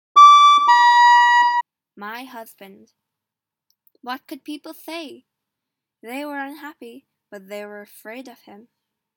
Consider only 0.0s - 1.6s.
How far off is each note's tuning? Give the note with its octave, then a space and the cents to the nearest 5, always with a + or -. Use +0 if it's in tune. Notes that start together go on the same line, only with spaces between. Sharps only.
D6 -15
B5 -45